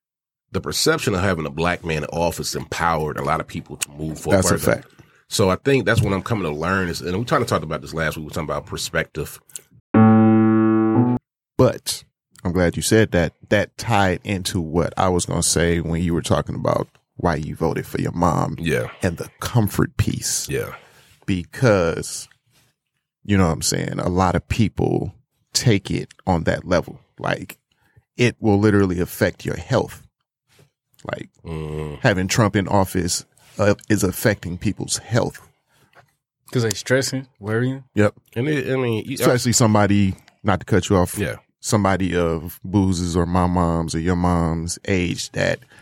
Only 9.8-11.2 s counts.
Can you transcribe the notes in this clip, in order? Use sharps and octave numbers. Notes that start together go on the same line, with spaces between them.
A2
B2